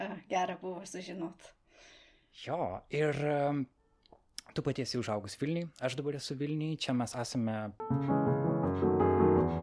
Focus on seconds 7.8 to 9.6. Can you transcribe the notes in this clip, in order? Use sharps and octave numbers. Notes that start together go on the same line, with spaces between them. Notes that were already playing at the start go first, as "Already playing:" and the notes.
Already playing: A4
C#3
E3 G#3 C#4
C#3 G#4
E3 G#3 C#4
F#2
D#3 F#3 A3
F#2 G#4
D#3 F#3 A3
E2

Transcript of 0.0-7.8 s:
gera buvo sužinot. Jo, ir tu patiesi užaugus Vilniui, aš dabar esu Vilniui, čia mes esame